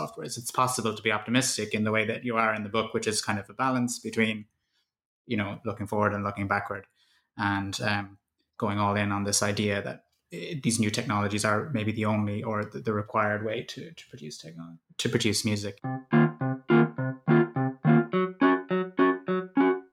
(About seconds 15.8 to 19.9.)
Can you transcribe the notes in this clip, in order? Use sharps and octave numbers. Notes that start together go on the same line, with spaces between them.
C3
D#3 A#3 F4
C3
D#3 A#3 F4
C3
D#3 A#3 F4
C3
D#3 A#3 F4
F#3
C#4 F#4
F#3
C#4 F#4
F#3
C#4 F#4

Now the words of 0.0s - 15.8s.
softwares. It's possible to be optimistic in the way that you are in the book, which is kind of a balance between, you know, looking forward and looking backward and um, going all in on this idea that eh, these new technologies are maybe the only or the, the required way to, to produce technology, to produce music.